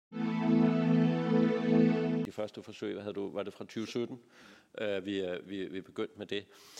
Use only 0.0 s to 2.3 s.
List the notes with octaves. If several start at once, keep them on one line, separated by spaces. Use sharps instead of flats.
E3 A3 B3 A4